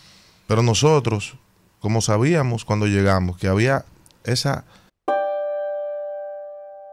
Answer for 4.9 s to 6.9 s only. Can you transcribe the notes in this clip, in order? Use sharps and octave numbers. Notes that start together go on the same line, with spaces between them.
D5 G5